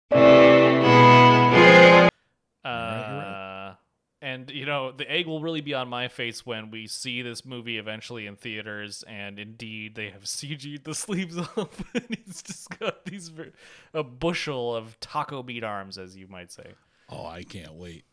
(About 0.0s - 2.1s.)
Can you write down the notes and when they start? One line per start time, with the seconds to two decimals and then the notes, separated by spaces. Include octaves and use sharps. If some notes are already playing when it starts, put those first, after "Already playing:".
0.12 C3 E3 A3 D5
0.81 B2 G#3 B3 E4
1.49 F3 G#3 C4 G#4 B4
1.66 C5
1.84 D5